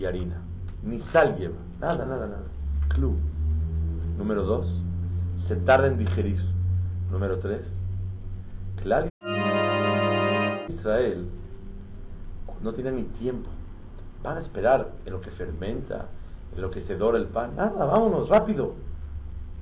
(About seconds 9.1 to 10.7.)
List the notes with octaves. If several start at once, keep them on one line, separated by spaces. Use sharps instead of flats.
G#2 G3 F4 D#5 F6